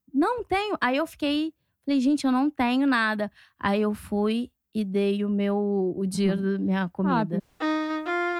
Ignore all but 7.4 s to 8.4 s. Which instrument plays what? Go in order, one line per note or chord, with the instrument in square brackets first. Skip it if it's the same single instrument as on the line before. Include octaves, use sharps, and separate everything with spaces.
[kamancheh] D#4
F4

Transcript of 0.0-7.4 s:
não tenho. Aí eu fiquei, falei, gente, eu não tenho nada. Aí eu fui e dei o meu o dinheiro da minha Ah, comida.